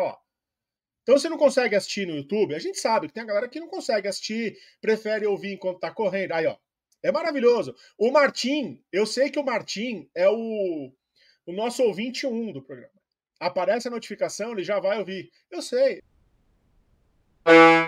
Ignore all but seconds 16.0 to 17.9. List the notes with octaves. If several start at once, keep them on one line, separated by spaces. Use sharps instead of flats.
E3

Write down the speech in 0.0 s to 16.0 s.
lá. Então, você não consegue assistir no YouTube, a gente sabe que tem a galera que não consegue assistir, prefere ouvir enquanto tá correndo. Aí, ó, é maravilhoso. O Martim, eu sei que o Martim é o, o nosso ouvinte 1 do programa. Aparece a notificação, ele já vai ouvir. Eu sei,